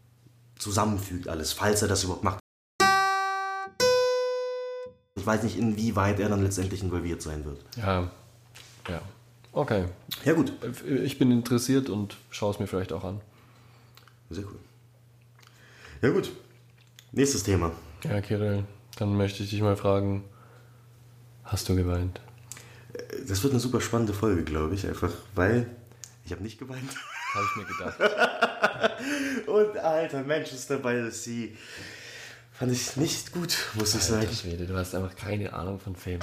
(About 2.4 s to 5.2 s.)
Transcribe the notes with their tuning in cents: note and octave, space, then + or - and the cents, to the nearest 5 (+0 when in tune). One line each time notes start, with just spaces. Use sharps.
G4 -25
B4 +25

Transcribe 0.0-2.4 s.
zusammenfügt alles, falls er das überhaupt macht.